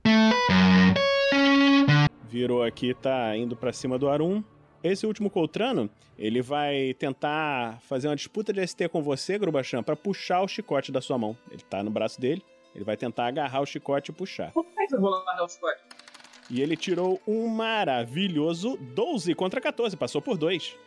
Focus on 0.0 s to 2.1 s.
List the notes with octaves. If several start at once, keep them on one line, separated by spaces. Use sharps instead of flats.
A3
B4
F#2
C#5
C#4
D3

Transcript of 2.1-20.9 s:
virou aqui, tá indo pra cima do Arum. Esse último Coltrano, ele vai tentar fazer uma disputa de ST com você, Grubachan, pra puxar o chicote da sua mão. Ele tá no braço dele, ele vai tentar agarrar o chicote e puxar. Por que eu vou largar o Scott? E ele tirou um maravilhoso 12 contra 14, passou por 2.